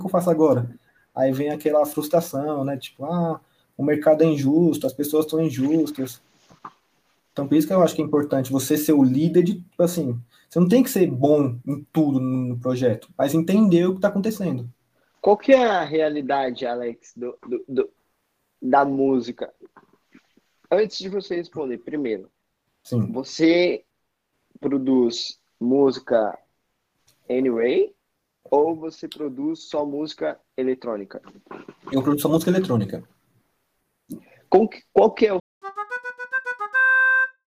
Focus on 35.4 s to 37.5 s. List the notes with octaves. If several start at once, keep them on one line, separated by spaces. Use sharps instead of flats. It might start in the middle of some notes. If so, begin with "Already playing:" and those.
G4
G#4
B4
B4
B4
C5
B4
G#4
C5